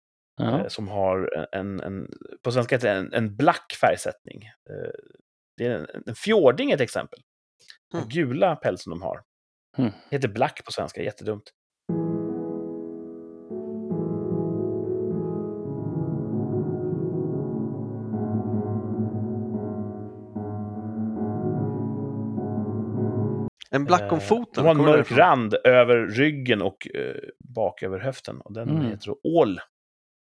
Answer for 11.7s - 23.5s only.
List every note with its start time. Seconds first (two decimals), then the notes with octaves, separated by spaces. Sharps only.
11.89 E3 G#3
12.28 G#3 B3
13.50 F#3 A3
13.89 E3 G#3
14.22 F#3
14.30 E3 G#3
14.57 F#3 A3
14.83 F#3 A3
15.10 E3 G#3
15.65 C#3
15.78 D#3
15.92 C#3 E3
16.12 A2 C#3
16.32 G#2 B2
16.52 D#3 F#3
16.72 D#3 F#3
16.83 F#3
16.92 C#3 E3
17.12 B2 D#3
17.32 A2 C#3
17.53 A2
17.73 A2
17.94 A2
18.13 G#2 B2
18.33 G#2 B2
18.53 G#2
18.74 A2
18.93 G#2 B2
19.14 A2
19.54 G#2
20.35 G#2
20.75 A2
20.96 A2
21.16 G#2 B2
21.35 B2 D#3
21.46 B2
21.55 A2 C#3
21.95 A2 C#3
22.37 G#2 B2
22.57 G#2
22.77 A2
22.91 C#3
22.96 G#2 B2
23.17 A2 C#3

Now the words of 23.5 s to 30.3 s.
En black om Eh, foten. Har en mörk rand över ryggen och eh, bak över höften. Och den Mm. heter ål.